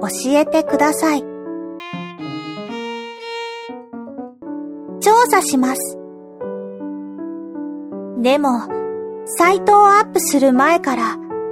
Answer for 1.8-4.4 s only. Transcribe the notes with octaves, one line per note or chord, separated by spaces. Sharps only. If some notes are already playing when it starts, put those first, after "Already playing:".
Already playing: F4
F3
D#3 G#4
C#3
D#3
D#3
G#3
A#3 A#4
A#4
B3
A#3
C#4
B3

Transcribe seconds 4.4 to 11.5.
調査します。でも、サイトをアップする前から